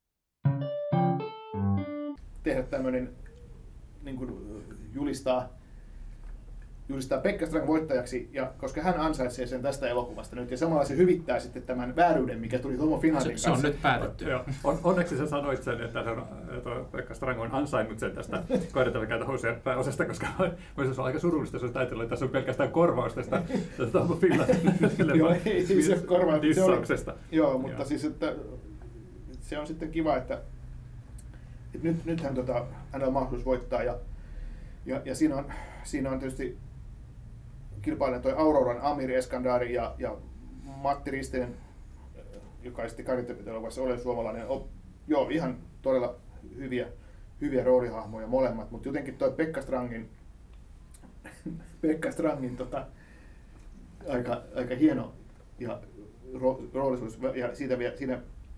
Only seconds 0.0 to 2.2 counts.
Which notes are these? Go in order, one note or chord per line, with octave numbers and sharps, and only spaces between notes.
C#3
D5
C#3 F3 D5 G5
A4
G2
D4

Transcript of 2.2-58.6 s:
tehdä tämmöinen niin kuin julistaa, julistaa Pekka Strang voittajaksi, ja koska hän ansaitsee sen tästä elokuvasta nyt, ja samalla se hyvittää sitten tämän vääryyden, mikä tuli Tomo Finlandin Se, se on kanssa. nyt päätetty. Joo. On, onneksi sä sanoit sen, että, se on, että Pekka Strang on ansainnut sen tästä koidetelkäitä housujen pääosasta, koska se on aika surullista, jos ajatellut, että tässä on pelkästään korvaus tästä, tästä Tom Finlandin Joo, ei, se korvaus. Se. Joo, mutta Joo. siis että se on sitten kiva, että, että nyt, nythän tota, hänellä on mahdollisuus voittaa ja, ja, ja siinä, on, siinä on tietysti kilpailija toi Auroran Amir Eskandari ja, ja Matti Ristinen, joka sitten karjantepiteluvassa ole suomalainen, on, joo, ihan todella hyviä, hyviä roolihahmoja molemmat, mutta jotenkin toi Pekka Strangin, Pekka Strangin tota, aika, aika hieno ja ro, roolisuus ja siitä vielä, siinä